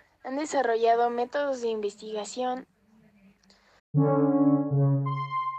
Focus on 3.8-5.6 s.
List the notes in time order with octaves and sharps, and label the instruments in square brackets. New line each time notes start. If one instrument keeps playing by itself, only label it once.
[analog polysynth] D3 C#4
C#3
C6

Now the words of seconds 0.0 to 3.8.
han desarrollado métodos de investigación